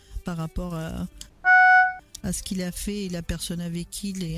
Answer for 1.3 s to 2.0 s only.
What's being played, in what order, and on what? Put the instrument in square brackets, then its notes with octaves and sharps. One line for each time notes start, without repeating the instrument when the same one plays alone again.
[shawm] F#5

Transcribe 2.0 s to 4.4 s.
à ce qu'il a fait et la personne avec qui il est.